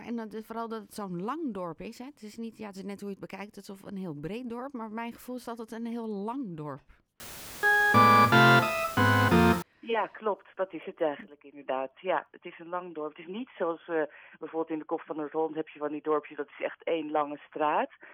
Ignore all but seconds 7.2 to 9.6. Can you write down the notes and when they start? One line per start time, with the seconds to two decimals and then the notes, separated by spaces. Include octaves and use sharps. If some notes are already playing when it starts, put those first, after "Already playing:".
7.63 G#4
7.94 A2 G#3 B3 D5 D6
8.32 C3 A3 F4 F5 A5 B5
8.62 E5 D#6
8.97 G#2 B3 C4 F#5
9.31 F2 F3 A#3 A4 D#6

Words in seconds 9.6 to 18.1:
Ja, klopt. Dat is het eigenlijk inderdaad. Ja, het is een lang dorp. Het is niet zoals uh, bijvoorbeeld in de Kop van Noord-Holland heb je van die dorpjes, dat is echt één lange straat.